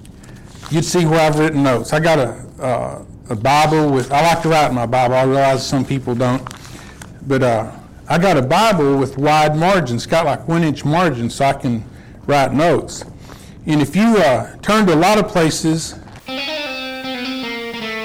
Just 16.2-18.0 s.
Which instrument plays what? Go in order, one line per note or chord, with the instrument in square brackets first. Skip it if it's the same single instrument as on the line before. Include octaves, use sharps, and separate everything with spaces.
[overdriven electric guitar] C4
C#4
D#4
D4
C4
C4
B3
C4
A#3
A#3
A3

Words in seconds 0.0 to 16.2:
you'd see where I've written notes. I got a, uh, a Bible with, I like to write in my Bible. I realize some people don't. But uh, I got a Bible with wide margins, got like one inch margins so I can write notes. And if you uh, turn to a lot of places,